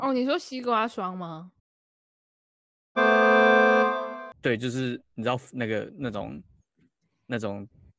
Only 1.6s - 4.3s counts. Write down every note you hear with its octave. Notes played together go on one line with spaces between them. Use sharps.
A3 B3 C5 D6